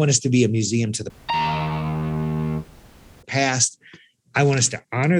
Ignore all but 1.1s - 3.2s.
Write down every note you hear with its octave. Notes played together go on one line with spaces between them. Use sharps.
D#2 A#5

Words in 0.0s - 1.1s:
want us to be a museum to the